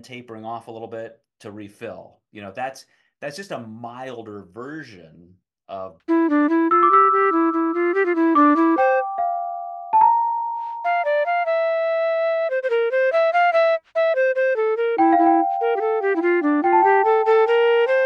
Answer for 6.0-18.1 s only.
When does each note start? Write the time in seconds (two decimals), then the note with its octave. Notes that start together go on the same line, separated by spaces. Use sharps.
6.08 E4
6.30 D4
6.49 E4
6.70 F4 E6
6.83 D6
6.91 G4 E6
7.12 G4
7.32 E4
7.53 E4
7.74 F4
7.94 G4
8.06 F4
8.15 E4
8.35 D4 D6
8.56 E4
8.77 C5 G5
9.18 F5
9.93 A5
10.01 A#5
10.84 F5
11.05 D5
11.26 F5
11.46 E5
12.50 C5
12.63 C5
12.70 A#4
12.91 C5
13.13 E5
13.33 F5
13.53 E5
13.95 E5
14.15 C5
14.36 C5
14.56 A4
14.77 A#4
14.98 E4 G5
15.13 F5
15.18 E4
15.26 G5
15.61 A#4
15.76 G4
15.81 A4
16.02 G4
16.16 E4
16.22 F4
16.43 D4
16.63 F4 G5
16.73 A5
16.82 G4 G5
17.05 A4
17.26 A4
17.47 A#4
17.87 C5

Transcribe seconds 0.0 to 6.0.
tapering off a little bit to refill. You know, that's that's just a milder version of